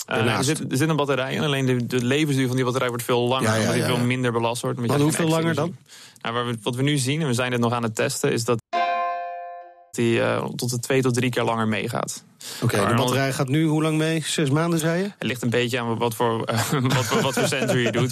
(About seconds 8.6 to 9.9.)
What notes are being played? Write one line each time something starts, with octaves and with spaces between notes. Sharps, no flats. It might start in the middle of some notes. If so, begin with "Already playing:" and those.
F4 C5 G5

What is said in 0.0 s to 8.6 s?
er, zit, er zit een batterij in, alleen de, de levensduur van die batterij wordt veel langer. Ja, ja, omdat die veel minder belast wordt. Maar hoeveel langer dan? Nou, wat we nu zien, en we zijn het nog aan het testen, is dat